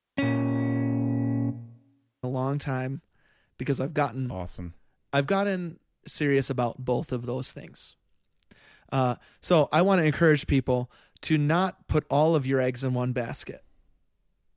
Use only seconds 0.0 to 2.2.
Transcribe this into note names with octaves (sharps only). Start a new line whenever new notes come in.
A#2 C#4